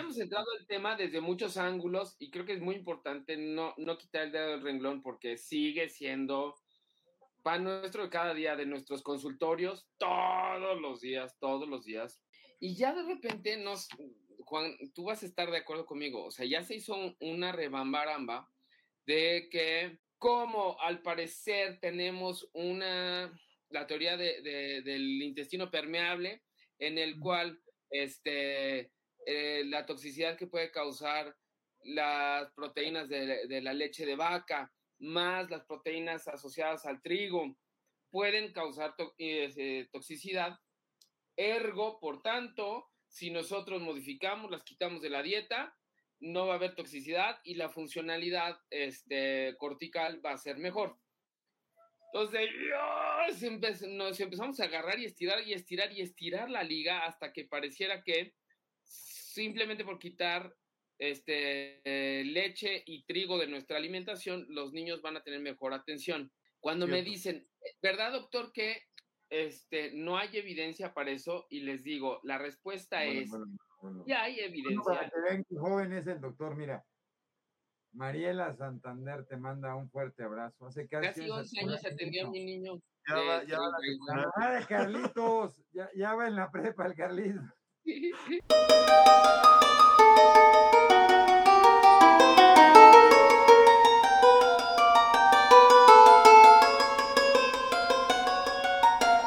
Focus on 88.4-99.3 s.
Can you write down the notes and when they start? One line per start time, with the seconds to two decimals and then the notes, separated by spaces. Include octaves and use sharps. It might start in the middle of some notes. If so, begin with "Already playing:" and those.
88.50 D#5
88.69 D#5
88.87 G5
89.06 D#5
89.24 F5
89.44 D#6
89.62 D5
89.79 D#6
89.99 A4
90.16 D#5
90.35 A4
90.53 D#5
90.73 A#4
90.90 F#4
91.09 F#4
91.28 F#4
91.46 G4
91.64 A#4
91.83 G4
92.01 E4
92.20 C5
92.37 F#4
92.56 D#4
92.75 A4
92.93 A#4
93.11 C#5
93.30 C#5
93.48 A#4
93.67 A#5
93.85 A#5
94.03 G5
94.22 B4
94.41 F5
94.59 F5
94.78 D5
94.95 A#5
95.14 G5
95.32 D5
95.51 B4
95.70 B4
95.88 A4
96.06 F5
96.25 A4
96.44 F5
96.62 C#5
96.80 C#5
96.98 C#5
97.17 C#5
97.35 C5
97.53 C5
97.72 F5
97.90 C5
98.10 F#5
98.27 C#5
98.46 C#5
98.64 F#5
98.83 A#5
99.01 F5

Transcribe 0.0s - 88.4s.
hemos entrado al tema desde muchos ángulos y creo que es muy importante no, no quitar el dedo del renglón porque sigue siendo pan nuestro de cada día de nuestros consultorios, todos los días, todos los días. Y ya de repente nos, Juan, tú vas a estar de acuerdo conmigo, o sea, ya se hizo un- una rebambaramba de que como al parecer tenemos una, la teoría de- de- del intestino permeable, en el cual este, eh, la toxicidad que puede causar las proteínas de, la leche de vaca, más las proteínas asociadas al trigo, pueden causar eh, toxicidad. Ergo, por tanto, si nosotros modificamos, las quitamos de la dieta, no va a haber toxicidad y la funcionalidad este, cortical va a ser mejor. Entonces, nos empezamos a agarrar y estirar y estirar y estirar la liga hasta que pareciera que simplemente por quitar este, eh, leche y trigo de nuestra alimentación, los niños van a tener mejor atención. Cuando me dicen, ¿verdad, doctor, que este, no hay evidencia para eso? Y les digo, la respuesta Bueno, es, bueno, bueno. ya hay evidencia. para que joven es el doctor, mira. Mariela Santander te manda un fuerte abrazo. Hace casi, Casi 11 años atendió a mi niño. Ya va- ya va la 32. La mamá de Carlitos, ya, ya va en la prepa el Carlitos.